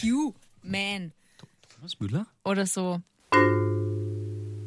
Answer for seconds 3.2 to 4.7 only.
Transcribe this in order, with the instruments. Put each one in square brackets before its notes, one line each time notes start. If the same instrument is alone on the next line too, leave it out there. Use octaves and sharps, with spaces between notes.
[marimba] G#2 D4 F4 F#4 C5 A#6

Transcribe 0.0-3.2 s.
GQ. Man. Thomas Müller? Oder so.